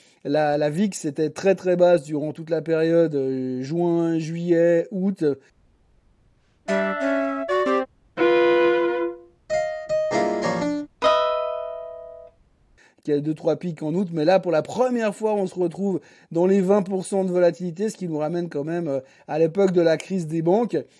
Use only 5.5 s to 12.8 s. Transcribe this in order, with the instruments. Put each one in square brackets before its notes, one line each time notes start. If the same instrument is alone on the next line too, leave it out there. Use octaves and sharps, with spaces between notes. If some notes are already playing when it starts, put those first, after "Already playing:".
[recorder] G3 [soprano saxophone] D4 [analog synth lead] E5
[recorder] C#4
[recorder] F#4 [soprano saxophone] D5
[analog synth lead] C4 [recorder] G4
[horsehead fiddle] F4 B4
[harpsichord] D#5 F5
D#5
G2 G#3 A#3 E4 F4
A1 F3 G3 A#3 C#5 C6
D4
[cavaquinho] B4 D#5 E5